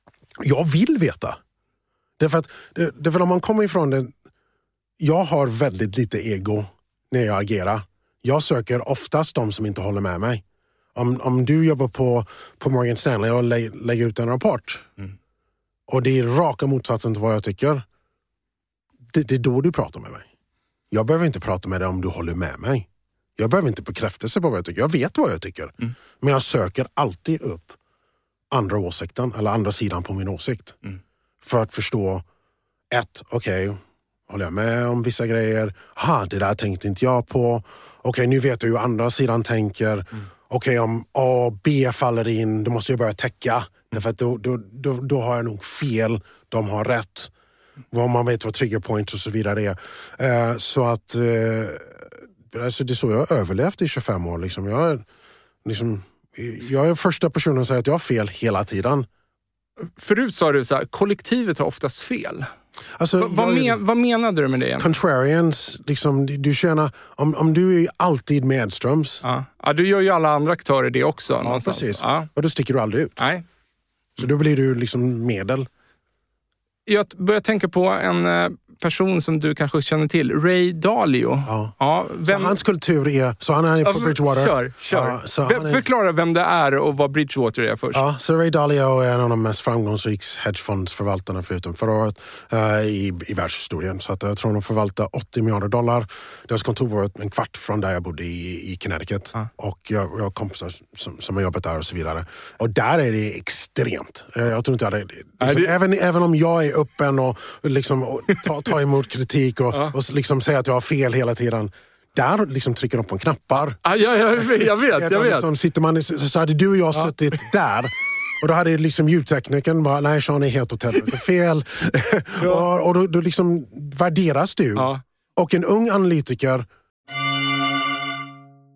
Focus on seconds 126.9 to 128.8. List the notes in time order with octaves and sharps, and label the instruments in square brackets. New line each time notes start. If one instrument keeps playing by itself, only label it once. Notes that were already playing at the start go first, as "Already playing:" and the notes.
[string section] C#3 F5 D6 F#6 C7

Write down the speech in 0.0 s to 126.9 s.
jag vill veta. Därför att, därför om man kommer ifrån det, jag har väldigt lite ego när jag agerar. Jag söker oftast de som inte håller med mig. Om, om du jobbar på, på Morgan Stanley och lä, lägger ut en rapport och det är raka motsatsen till vad jag tycker. Det, det är då du pratar med mig. Jag behöver inte prata med dig om du håller med mig. Jag behöver inte bekräftelse på vad jag tycker. Jag vet vad jag tycker. Men jag söker alltid upp andra åsikten eller andra sidan på min åsikt. För att förstå, ett, okej, håller jag med om vissa grejer? Ha, det där tänkte inte jag på. Okej, nu vet jag hur andra sidan tänker. Okej, om A och B faller in, då måste jag börja täcka. Därför att då, då, då, då har jag nog fel, de har rätt. Vad man vet vad trigger points och så vidare är. Eh, så att eh, alltså det är så jag har överlevt i 25 år. Liksom. Jag, är, liksom, jag är första personen som säger att jag har fel hela tiden. Förut sa du så här, kollektivet har oftast fel. Alltså, Va, vad, men, vad menade du med det? Contrarians, liksom, du känner, om, om du är alltid medströms, Ja. ja, du gör ju alla andra aktörer det också. ja, någonstans. precis, Ja. och då sticker du aldrig ut. Nej. Så då blir du liksom medel. Jag börjar tänka på en eh, person som du kanske känner till. Ray Dalio. Ja. Ja, vem, Så hans kultur är... Så han är på Ja, Bridgewater. Kör, kör. Ja, Vem- är, Förklara vem det är och vad Bridgewater är först. Ja, så Ray Dalio är en av de mest framgångsrika hedgefondsförvaltarna förutom förra året eh, i, i världshistorien. Så att jag tror de förvaltar 80 miljarder dollar. Deras kontor var en kvart från där jag bodde i, i Connecticut. Och jag, jag har kompisar som, som har jobbat där och så vidare. Och där är det extremt. Jag tror inte jag hade, liksom, det- även, även om jag är öppen och, liksom, och tar ta emot kritik och, och liksom säger att jag har fel hela tiden. Där liksom trycker de på knappar. Ah, ja, jag, vet, jag vet. Jag Utan vet. Liksom, sitter man, i- så, hade du och jag suttit där och då hade liksom ljudteknikern bara, nej Sean är helt åt helvete fel. och och då, då liksom värderas du. Ja. Och en ung analytiker